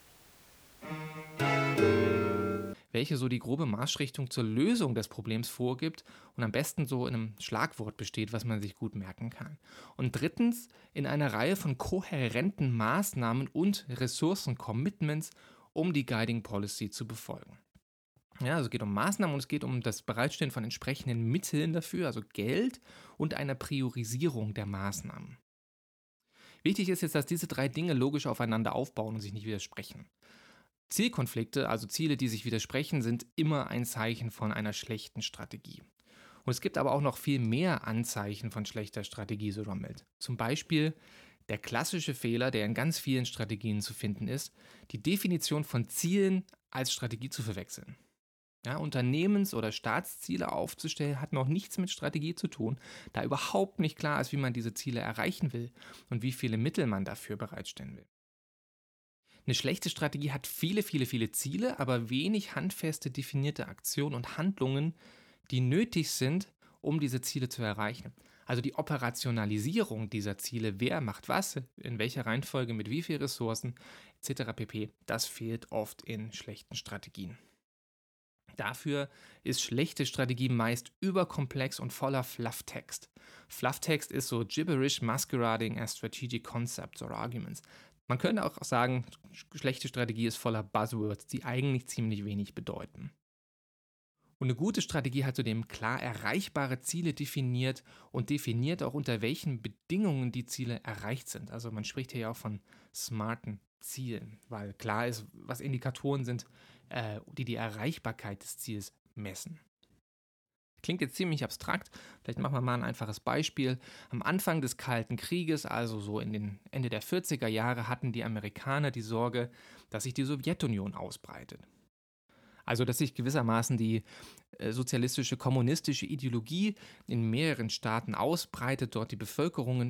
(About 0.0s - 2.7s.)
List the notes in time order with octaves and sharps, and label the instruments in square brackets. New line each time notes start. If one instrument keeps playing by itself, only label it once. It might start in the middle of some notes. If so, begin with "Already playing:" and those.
[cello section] D#3
[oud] C#3 [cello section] E4 A4 B4 [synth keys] F#6
[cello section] G2 A#2 [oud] G3 [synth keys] E4 G#4 A4